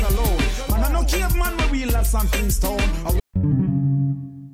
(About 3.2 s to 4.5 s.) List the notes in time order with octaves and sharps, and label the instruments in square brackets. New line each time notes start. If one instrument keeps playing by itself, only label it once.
[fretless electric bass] F#2
D3
C3
F#3
C#3